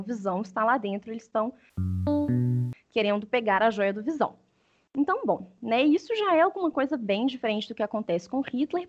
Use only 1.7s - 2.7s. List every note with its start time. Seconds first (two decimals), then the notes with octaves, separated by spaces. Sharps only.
1.77 F#2
2.07 D4
2.28 B2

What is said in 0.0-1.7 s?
O Visão está lá dentro, eles estão